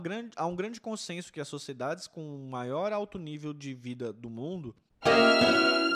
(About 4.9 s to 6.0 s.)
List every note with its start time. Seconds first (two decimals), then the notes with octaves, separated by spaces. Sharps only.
5.05 A#3 C#4 F4 G4 D#5 E5 F6
5.41 F#3 B3 C#4 E4